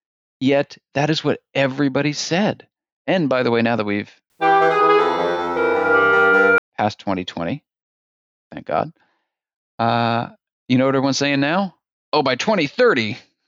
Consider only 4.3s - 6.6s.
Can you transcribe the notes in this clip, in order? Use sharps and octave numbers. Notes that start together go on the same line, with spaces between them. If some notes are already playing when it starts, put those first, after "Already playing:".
E3 G4
E3
G#4
E3
G#4
F2 A4
F2
F2
E3 A#4
G2
A#4
G3
G2
G2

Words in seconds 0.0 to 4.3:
Yet, that is what everybody said. And by the way, now that we've